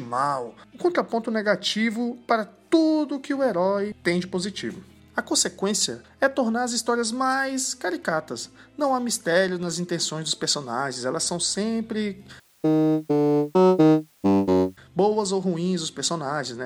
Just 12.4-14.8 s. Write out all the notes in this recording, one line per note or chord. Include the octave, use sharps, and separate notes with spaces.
D#3
D3
F#3
D#3
G2
F#2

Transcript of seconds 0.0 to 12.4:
mal, um contraponto negativo para tudo que o herói tem de positivo. A consequência é tornar as histórias mais caricatas. Não há mistério nas intenções dos personagens, elas são sempre